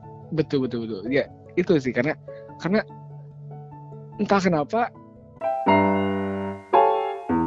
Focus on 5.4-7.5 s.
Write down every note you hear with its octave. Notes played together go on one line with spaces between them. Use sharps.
E5 G5
G2 D4 E5 A#5 C7
G4 A4 C#5 F5 G#5 A5
E2